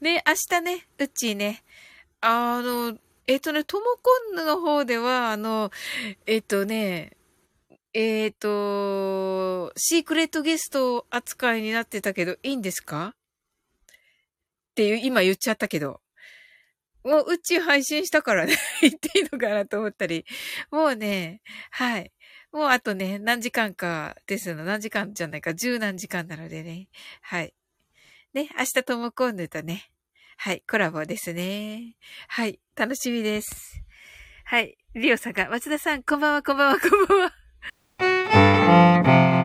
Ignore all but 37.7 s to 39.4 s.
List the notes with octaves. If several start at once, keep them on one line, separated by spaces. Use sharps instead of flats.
F#4
G2 A4
F3
C3 F3